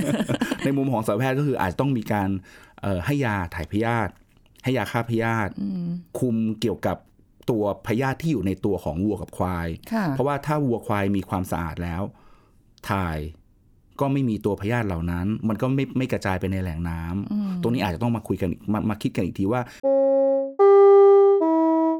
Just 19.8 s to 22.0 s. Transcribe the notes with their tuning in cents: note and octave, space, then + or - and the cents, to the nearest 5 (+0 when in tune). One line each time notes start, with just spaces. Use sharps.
C#4 -35
G4 +25
E4 -35